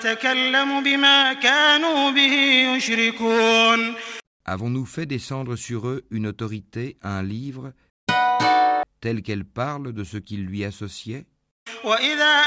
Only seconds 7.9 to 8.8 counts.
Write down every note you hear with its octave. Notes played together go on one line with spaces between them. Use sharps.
B4 D#5 F#5
D#4 F#4 A4 D5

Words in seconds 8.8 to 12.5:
tel qu'elle parle de ce qu'ils lui associaient? وإذا